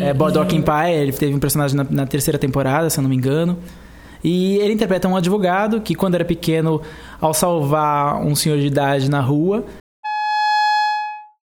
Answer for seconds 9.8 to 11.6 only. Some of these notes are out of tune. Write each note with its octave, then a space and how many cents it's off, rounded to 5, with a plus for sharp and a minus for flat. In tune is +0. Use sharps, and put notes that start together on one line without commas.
G#5 +30